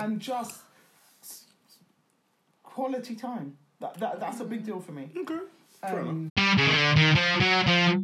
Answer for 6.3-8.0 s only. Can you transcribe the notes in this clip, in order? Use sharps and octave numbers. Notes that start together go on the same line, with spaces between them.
G3
C#3
D#3
D3
D#3
F3
F#3
F3